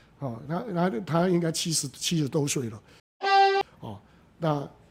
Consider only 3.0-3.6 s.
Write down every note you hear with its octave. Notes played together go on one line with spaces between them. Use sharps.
G4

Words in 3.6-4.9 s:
哦，那。